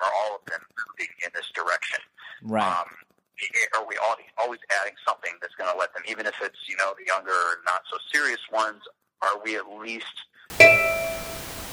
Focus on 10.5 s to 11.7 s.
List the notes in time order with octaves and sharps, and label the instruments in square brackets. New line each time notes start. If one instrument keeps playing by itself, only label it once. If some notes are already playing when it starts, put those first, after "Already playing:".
[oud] E5 [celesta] D7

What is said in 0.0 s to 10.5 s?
Are all of them moving in this direction? right. Um, are we always adding something that's going to let them, even if it's you know the younger, not so serious ones? Are we at least